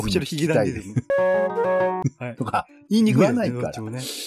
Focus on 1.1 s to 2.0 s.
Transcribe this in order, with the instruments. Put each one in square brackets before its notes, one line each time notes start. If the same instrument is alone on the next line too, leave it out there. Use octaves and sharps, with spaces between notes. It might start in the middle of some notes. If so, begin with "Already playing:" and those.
Already playing: [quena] C#5
[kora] F#3
G#3
D#4
[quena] A#4
[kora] F#3 [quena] C#5
[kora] F#3